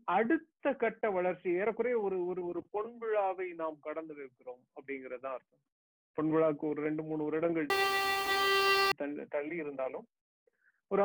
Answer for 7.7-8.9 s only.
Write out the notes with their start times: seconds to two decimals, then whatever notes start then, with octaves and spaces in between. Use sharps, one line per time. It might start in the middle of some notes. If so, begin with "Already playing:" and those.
Already playing: G4
8.28 G4